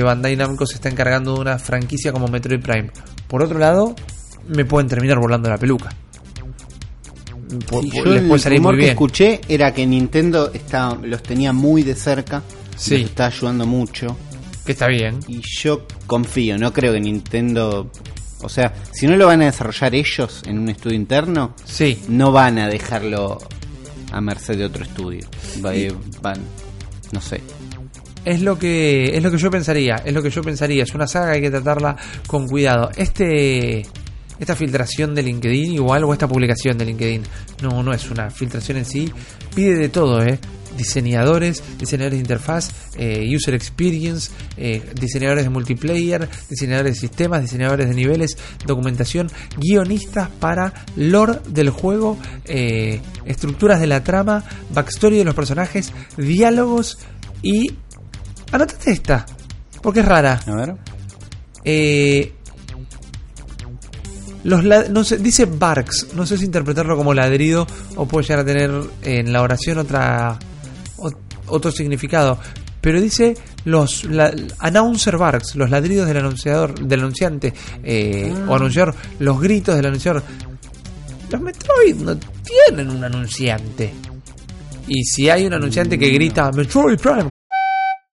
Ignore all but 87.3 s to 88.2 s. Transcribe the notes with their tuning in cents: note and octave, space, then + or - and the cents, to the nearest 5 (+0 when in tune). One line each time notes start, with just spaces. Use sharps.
G5 -35